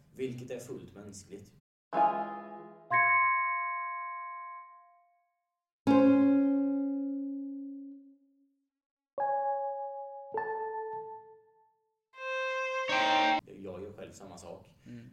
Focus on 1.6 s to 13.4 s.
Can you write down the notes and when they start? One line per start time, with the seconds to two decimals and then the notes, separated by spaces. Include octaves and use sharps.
1.93 E3 G#3 F4 G#5
2.90 F5 C6 G#6 A#6 C#7
5.87 C#4 C5
9.18 C#5 G#5
10.34 A4 A5
12.17 C5
12.89 D#4 C#5 G5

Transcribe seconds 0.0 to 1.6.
Vilket är fullt mänskligt.